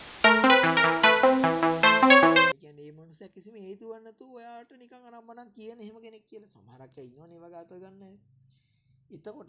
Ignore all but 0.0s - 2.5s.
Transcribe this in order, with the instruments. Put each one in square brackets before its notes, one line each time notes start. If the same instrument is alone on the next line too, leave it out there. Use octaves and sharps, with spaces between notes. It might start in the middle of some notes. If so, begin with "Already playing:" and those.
[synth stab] A3 A#4
C4
B4
E3
A#4
E3
A3 B4
C4
E3
E3
A3 C5
C4
C#5
E3
C5